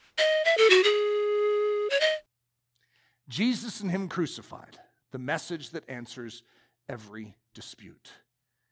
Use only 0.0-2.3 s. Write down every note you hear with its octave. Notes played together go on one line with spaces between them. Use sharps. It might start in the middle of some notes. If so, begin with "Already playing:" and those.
D#5
E5
A4
F#4
G#4
C#5
D#5